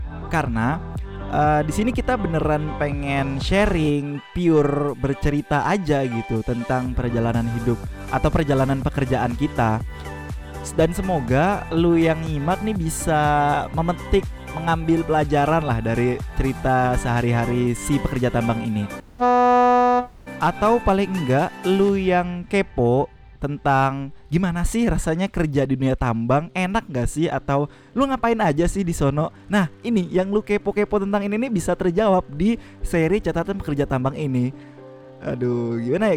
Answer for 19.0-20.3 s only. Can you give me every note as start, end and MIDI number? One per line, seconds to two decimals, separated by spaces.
19.20 19.99 59